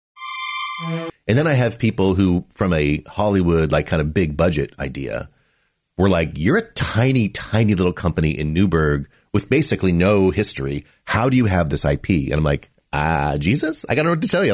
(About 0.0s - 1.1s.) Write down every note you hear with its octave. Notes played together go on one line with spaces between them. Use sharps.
C6 D6
E3